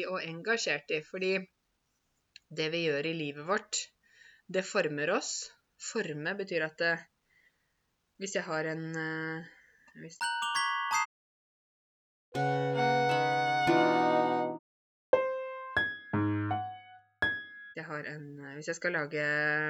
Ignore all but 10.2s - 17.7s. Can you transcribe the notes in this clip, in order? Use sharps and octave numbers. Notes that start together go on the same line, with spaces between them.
A#5 F#6 G6 F#7
D6 F7 G7
C#6 G#6 B6 G7
A5 A#5 D#6 G6 C7 E7
C#3 B4 F#5
A#3 F#5
D#3 E5 B5
B2 E3 D4 D#4 F4
C5
G#6
G#2
F#5
G#6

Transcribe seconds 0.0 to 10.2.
og engasjert i, fordi det vi gjør i livet vårt, det former oss. Forme betyr at det, hvis jeg en hvis